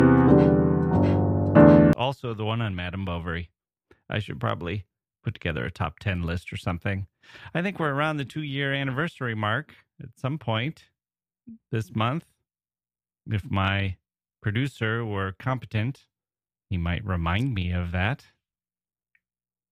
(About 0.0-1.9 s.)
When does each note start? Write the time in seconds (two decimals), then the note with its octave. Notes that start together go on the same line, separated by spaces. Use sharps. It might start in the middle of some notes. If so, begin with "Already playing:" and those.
Already playing: E2 C3 E3 B3
0.27 E2 D3 G3
0.91 G1 G2 F#3
1.55 E2 D3 A3 D4